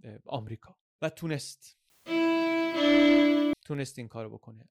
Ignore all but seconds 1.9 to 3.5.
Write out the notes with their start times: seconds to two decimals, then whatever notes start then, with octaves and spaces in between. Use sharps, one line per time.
2.08 E4
2.75 D4 E4